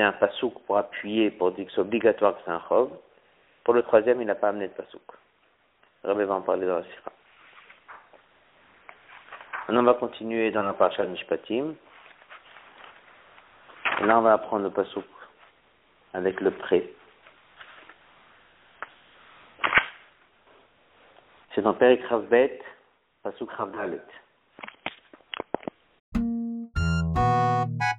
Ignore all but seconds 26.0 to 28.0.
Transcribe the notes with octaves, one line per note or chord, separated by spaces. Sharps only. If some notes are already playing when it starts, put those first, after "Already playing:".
A#3
E2 F6
A#2 D#3 B3 F#4
F#5 G#5 B5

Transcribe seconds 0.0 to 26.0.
un pasouk pour appuyer, pour dire que c'est obligatoire que c'est un chov. Pour le troisième, il n'a pas amené de pasouk. Rabbi va en parler dans la sira. Maintenant, on va continuer dans la paracha de. Et là, on va apprendre le pasouk avec le pré. C'est dans Père Ravbet, Pasuk Ravdalet.